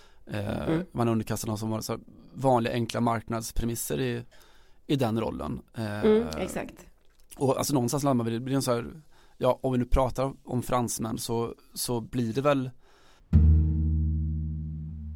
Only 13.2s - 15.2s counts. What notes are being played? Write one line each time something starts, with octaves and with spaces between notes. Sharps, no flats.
D#2 A3